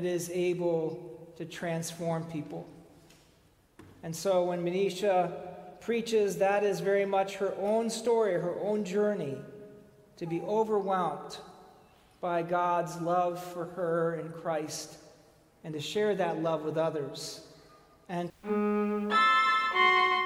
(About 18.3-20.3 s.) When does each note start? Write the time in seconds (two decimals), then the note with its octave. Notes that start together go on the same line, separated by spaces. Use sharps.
18.44 G#3
19.10 C6 E6 A6
19.72 F#4 C6